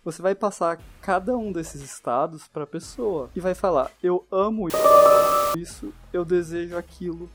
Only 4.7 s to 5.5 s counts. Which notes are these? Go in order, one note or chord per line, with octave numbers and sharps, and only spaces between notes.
D#5
D5
D#6
E6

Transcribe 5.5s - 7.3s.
isso, eu desejo aquilo".